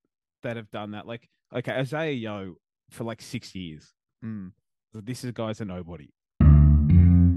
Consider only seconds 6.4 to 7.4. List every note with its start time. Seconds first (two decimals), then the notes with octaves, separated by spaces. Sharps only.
6.41 D2
6.90 F2